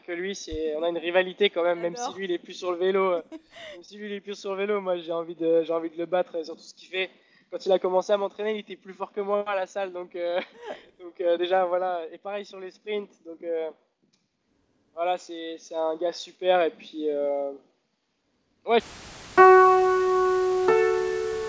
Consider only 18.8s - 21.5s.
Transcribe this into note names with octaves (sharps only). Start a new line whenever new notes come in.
F#4
A4